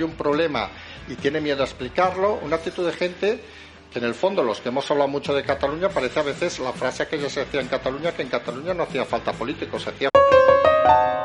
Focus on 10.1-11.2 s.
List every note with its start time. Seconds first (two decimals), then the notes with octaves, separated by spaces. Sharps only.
10.15 C#5
10.32 C5
10.48 C#5
10.65 D#5
10.85 F#5
10.89 A5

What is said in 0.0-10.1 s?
un problema y tiene miedo a explicarlo, una actitud de gente que en el fondo los que hemos hablado mucho de Cataluña parece a veces la frase que ya se decía en Cataluña que en Cataluña no hacía falta políticos, hacía